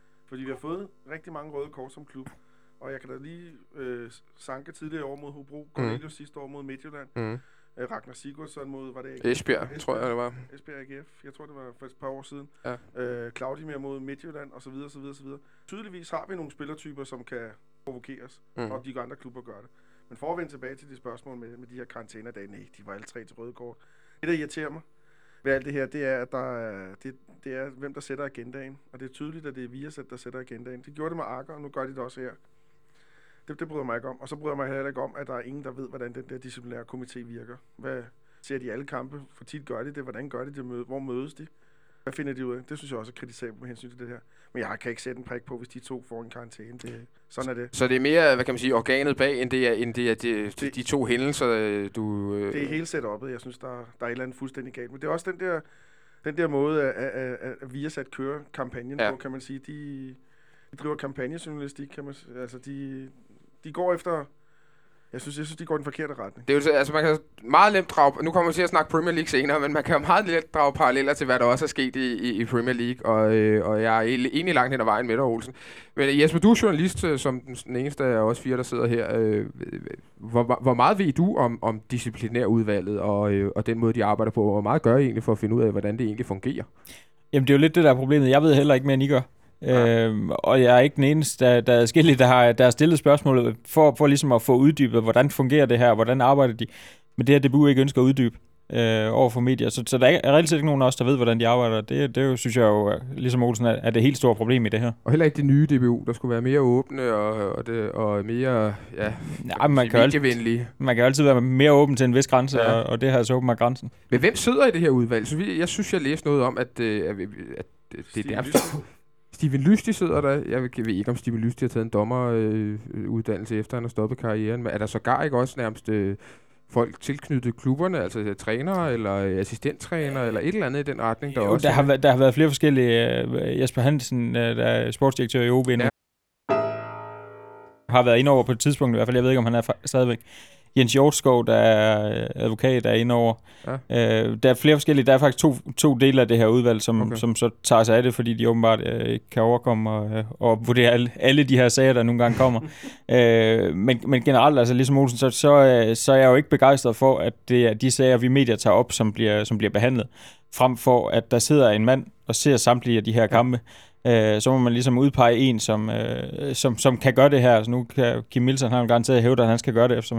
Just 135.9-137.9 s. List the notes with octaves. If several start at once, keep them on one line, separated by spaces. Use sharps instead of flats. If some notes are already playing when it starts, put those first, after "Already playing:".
A1 G#4 E5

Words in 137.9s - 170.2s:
har været inde over på et tidspunkt i hvert fald. Jeg ved ikke, om han er stadigvæk. Jens Hjortskov, der er øh, advokat, der er inde over. Ja. Øh, der er flere forskellige. Der er faktisk to, to dele af det her udvalg, som, okay. som så tager sig af det, fordi de åbenbart øh, ikke kan overkomme og, øh, og vurdere alle, alle de her sager, der nogle gange kommer. øh, men, men generelt, altså ligesom Olsen, så, så, øh, så er jeg jo ikke begejstret for, at det er de sager, vi medier tager op, som bliver, som bliver behandlet, frem for at der sidder en mand og ser samtlige af de her kampe. Øh, så må man ligesom udpege en, som, øh, som, som kan gøre det her. Så nu kan Kim han har jo garanteret hævde, at han skal gøre det, eftersom